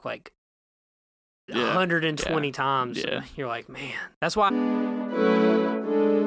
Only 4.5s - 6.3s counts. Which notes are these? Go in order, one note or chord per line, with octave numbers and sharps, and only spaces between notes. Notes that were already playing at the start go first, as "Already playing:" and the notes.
Already playing: G#3 B3 D4
F#3 A3 C#4 E4 B4
G#3 D4 A4